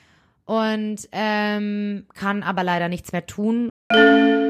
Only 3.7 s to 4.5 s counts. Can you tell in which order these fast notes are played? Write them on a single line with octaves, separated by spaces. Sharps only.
A3 A4 C#4